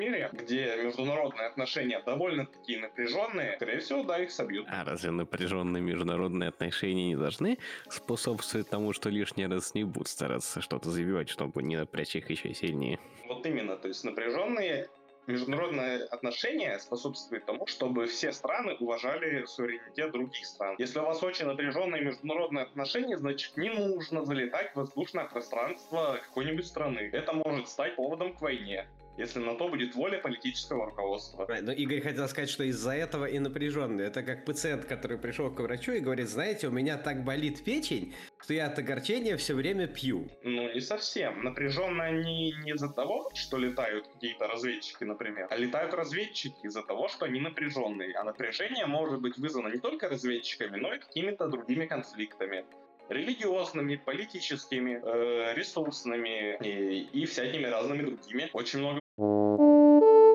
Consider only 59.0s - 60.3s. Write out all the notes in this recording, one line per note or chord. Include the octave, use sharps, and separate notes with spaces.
G#2
D4
A4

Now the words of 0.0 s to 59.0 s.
мире, где международные отношения довольно-таки напряженные, скорее всего, да, их собьют. А разве напряженные международные отношения не должны способствовать тому, что лишний раз не будут стараться что-то забивать, чтобы не напрячь их еще сильнее? Вот именно, то есть напряженные международные отношения способствуют тому, чтобы все страны уважали суверенитет других стран. Если у вас очень напряженные международные отношения, значит не нужно залетать в воздушное пространство какой-нибудь страны. Это может стать поводом к войне если на то будет воля политического руководства. Но Игорь хотел сказать, что из-за этого и напряженный. Это как пациент, который пришел к врачу и говорит, знаете, у меня так болит печень, что я от огорчения все время пью. Ну, не совсем. Напряженно они не из-за того, что летают какие-то разведчики, например, а летают разведчики из-за того, что они напряженные. А напряжение может быть вызвано не только разведчиками, но и какими-то другими конфликтами религиозными, политическими, э, ресурсными и, и всякими разными другими. Очень много